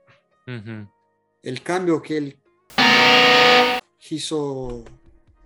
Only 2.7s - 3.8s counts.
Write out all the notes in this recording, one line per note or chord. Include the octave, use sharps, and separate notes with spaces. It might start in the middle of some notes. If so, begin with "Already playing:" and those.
B3 A#4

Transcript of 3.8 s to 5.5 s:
hizo